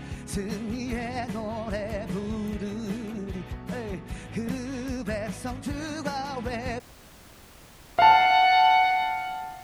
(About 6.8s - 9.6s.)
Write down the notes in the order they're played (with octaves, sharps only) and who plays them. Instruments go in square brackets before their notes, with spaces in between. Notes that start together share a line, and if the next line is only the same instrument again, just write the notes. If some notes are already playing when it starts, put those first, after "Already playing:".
[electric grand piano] F5 A5 [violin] F#5